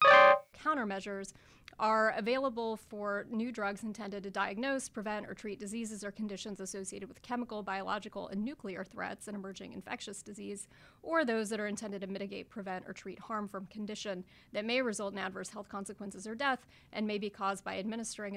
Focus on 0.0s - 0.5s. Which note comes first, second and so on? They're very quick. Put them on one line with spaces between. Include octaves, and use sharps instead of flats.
D#6 C#5 D5 G5 C6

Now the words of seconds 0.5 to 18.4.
countermeasures, are available for new drugs intended to diagnose, prevent, or treat diseases or conditions associated with chemical, biological, and nuclear threats and emerging infectious disease, or those that are intended to mitigate, prevent, or treat harm from condition that may result in adverse health consequences or death and may be caused by administering